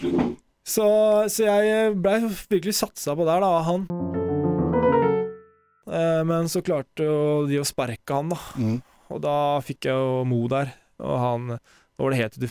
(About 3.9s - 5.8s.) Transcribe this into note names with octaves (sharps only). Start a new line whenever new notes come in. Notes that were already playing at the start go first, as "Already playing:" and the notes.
Already playing: F3
F#2
F#2 A4
D3
F3
E2
A#3 B4
C#3 B4
A#4
F#3 A4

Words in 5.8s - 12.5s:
Eh, men så klarte de å sparke han, da. Mm. Og da fikk jeg jo Mo der, og han Da var det helt ute i